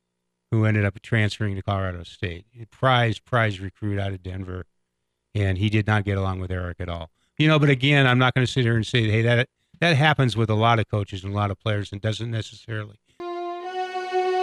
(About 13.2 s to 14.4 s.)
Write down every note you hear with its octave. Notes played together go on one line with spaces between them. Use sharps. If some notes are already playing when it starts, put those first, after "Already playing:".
Already playing: F4
F#4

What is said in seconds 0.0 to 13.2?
who ended up transferring to Colorado State, prize prize recruit out of Denver, and he did not get along with Eric at all. You know, but again, I'm not going to sit here and say, hey, that that happens with a lot of coaches and a lot of players, and doesn't necessarily